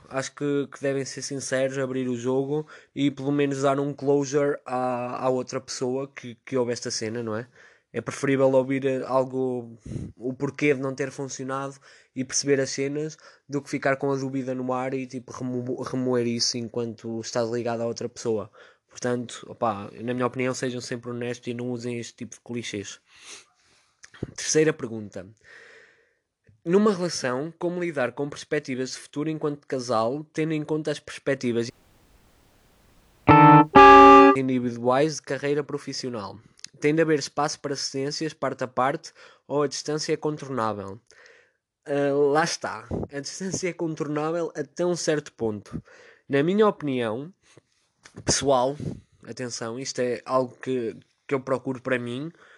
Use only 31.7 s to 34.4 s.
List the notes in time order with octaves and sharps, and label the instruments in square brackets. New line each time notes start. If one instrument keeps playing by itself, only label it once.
[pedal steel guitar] D3 D#3 A4
[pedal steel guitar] C#4 G#5 [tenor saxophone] G4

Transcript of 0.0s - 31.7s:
Acho que, que devem ser sinceros, abrir o jogo e pelo menos dar um closure à, à outra pessoa que, que houve esta cena, não é? É preferível ouvir eh, algo, o porquê de não ter funcionado e perceber as cenas do que ficar com a dúvida no ar e tipo remo remoer isso enquanto estás ligado a outra pessoa. Portanto, na minha opinião, sejam sempre honestos e não usem este tipo de clichês. Terceira pergunta. Numa relação, como lidar com perspectivas de futuro enquanto casal, tendo em conta as perspectivas